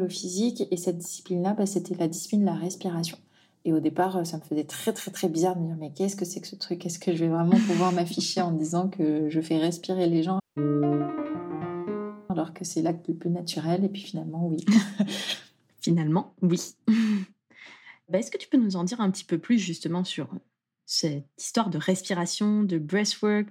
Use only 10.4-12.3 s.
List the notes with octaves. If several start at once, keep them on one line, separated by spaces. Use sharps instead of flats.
D3 D#4
F4
D#4
F4
D#4
D4
D#4
F3
D#3
F3
G#3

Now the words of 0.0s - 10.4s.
au physique. Et cette discipline-là, bah, c'était la discipline de la respiration. Et au départ, euh, ça me faisait très très très bizarre de me dire mais qu'est-ce que c'est que ce truc? Est-ce que je vais vraiment pouvoir m'afficher en disant que je fais respirer les gens